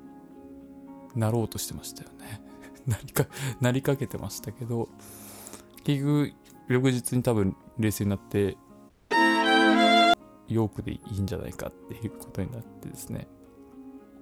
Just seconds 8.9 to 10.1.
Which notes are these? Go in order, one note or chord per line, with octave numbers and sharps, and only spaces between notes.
A3 C4 E4 A#5
G5
F5